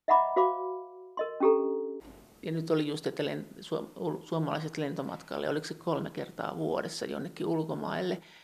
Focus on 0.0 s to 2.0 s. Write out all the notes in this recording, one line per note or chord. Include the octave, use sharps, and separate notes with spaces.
D#5 E5 F#5 A#5 B5 D6
F#4 C5 F5 B5 D6
A#4 D#5 C6
C#4 D4 G4 A4 A#5